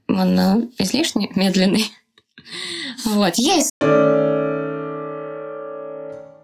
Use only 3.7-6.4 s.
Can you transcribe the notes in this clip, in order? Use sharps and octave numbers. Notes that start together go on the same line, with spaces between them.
D#3 A3 C#4 D5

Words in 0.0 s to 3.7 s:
он э, излишне медленный. Вот. Есть